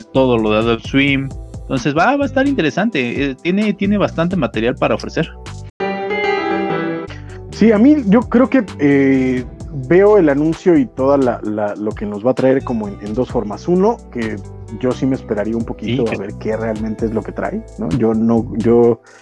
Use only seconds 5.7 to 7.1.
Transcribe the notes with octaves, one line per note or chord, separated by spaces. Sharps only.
G3 G4
G#4
G4
E4
G3 G4
E3 E4